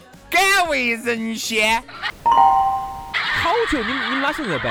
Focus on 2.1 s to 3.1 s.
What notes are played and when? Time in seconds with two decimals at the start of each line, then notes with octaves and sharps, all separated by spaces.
2.26 A#5
2.32 C6
2.37 G5